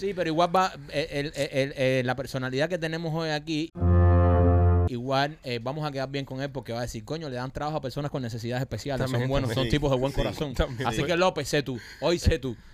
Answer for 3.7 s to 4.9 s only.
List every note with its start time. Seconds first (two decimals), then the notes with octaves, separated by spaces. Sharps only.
3.78 F2
4.38 F2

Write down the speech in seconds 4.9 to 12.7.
igual eh, vamos a quedar bien con él porque va a decir, coño, le dan trabajo a personas con necesidades especiales, También, son buenos, también. son tipos de buen Sí, corazón. también. Así Sí. que López, sé tú, hoy sé tú.